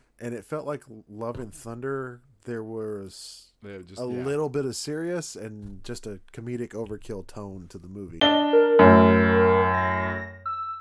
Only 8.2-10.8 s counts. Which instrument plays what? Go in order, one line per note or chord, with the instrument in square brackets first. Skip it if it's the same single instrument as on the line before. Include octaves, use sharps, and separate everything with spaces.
[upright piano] D4 G7 [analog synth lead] D#5
[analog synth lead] A#4
[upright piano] F#2 A2
[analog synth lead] A#6
E6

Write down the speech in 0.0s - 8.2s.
and it felt like Love and Thunder. There was just, a yeah. little bit of serious and just a comedic overkill tone to the movie.